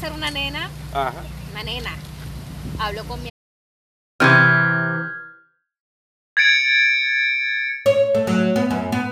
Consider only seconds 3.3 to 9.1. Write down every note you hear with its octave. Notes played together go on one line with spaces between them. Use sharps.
C3 E3 F6 G6 G#6
G#6 A6 C#7 D7
C#5
A3
F#3
B3
F#2
B3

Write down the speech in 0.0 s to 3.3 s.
ser una nena, Ajá. una nena. Hablo con mi